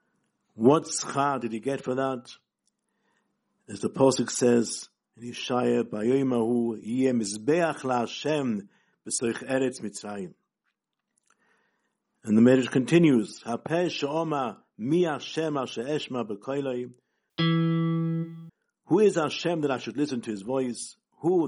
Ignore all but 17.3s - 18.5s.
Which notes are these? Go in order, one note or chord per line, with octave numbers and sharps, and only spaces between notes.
E3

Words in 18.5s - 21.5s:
Who is Hashem that I should listen to his voice? Who,